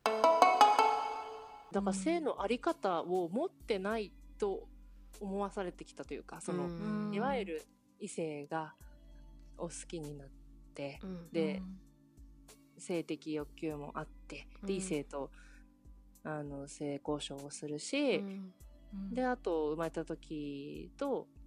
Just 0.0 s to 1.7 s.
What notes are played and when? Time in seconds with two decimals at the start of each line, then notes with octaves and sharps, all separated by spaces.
0.06 A3
0.24 E4
0.42 F#4
0.61 G#4
0.79 A4